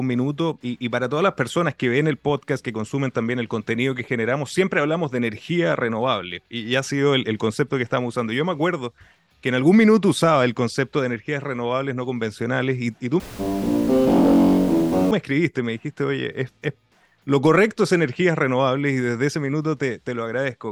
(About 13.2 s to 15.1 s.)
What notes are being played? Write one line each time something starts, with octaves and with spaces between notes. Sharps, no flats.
G2
A#1
C3
F#1
F#1
E2
F#2